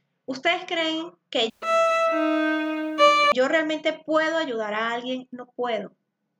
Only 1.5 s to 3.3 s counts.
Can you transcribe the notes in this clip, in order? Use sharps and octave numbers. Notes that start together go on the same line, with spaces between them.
E5
D#4
D5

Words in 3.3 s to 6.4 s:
yo realmente puedo ayudar a alguien? No puedo.